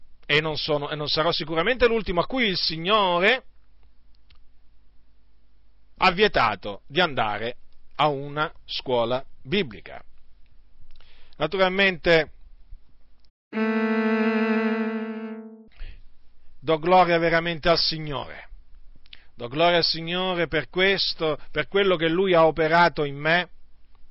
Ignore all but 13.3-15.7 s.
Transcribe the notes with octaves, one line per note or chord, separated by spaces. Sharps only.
A3 A#3